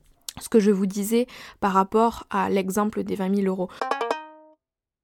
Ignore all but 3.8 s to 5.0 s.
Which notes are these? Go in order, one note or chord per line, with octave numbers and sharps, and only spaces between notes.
C4
C#4
A#3
D#4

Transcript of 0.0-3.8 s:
ce que je vous disais par rapport à l'exemple des 20 000 euros.